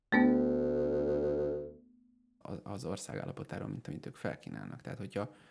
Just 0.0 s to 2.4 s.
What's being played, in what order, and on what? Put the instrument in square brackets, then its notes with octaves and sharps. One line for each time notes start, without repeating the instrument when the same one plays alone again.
[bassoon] D2 [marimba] A3 B3 D4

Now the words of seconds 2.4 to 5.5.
az ország állapotáról, mint amit ők felkínálnak. Tehát, hogyha